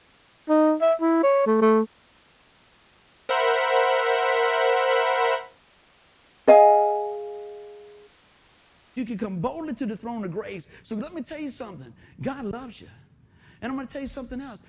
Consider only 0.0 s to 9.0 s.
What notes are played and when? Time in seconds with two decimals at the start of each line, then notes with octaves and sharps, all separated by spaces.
0.49 D#4
0.82 E5
1.01 E4
1.23 C#5
1.47 A3
1.61 A3
3.29 A#4 C5 E5 F#5 B5
6.47 G#4 D#5 F5 G#5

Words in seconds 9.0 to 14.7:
You can come boldly to the throne of grace. So let me tell you something God loves you. And I'm going to tell you something else.